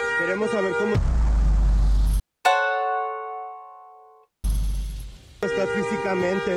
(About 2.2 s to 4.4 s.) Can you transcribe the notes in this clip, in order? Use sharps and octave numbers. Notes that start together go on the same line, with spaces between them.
A4 C5 C#5 F#5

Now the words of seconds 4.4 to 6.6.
estás físicamente.